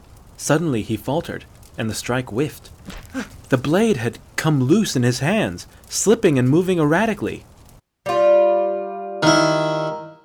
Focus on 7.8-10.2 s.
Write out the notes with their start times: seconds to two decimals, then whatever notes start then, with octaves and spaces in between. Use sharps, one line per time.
8.06 G3 F4
9.23 D#3 E4